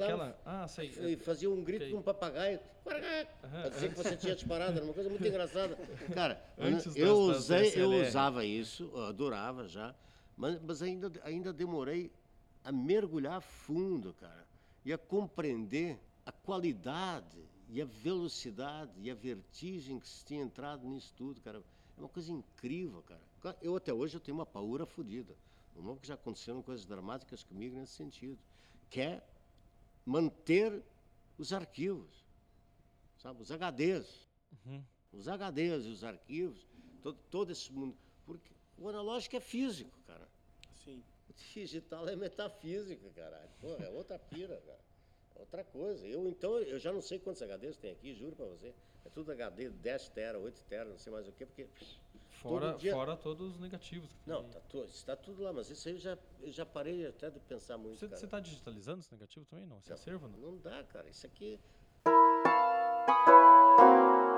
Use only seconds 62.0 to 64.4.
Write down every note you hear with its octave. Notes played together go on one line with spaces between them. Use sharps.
E4 A#4
F5 A5 C#6 E6
G#5 B5 C#6 D#6
E4 B4 C#5
A#3 C4 F#4